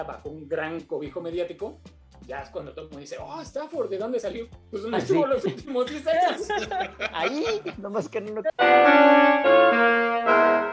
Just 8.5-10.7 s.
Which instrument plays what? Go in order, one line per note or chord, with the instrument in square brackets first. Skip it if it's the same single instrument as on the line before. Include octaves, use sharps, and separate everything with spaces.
[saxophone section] C3 F3 B3 D4 B4 F#5
C#4 D4
A2 F4 C#5
A#3
E2 G#3 A#4 C5 E5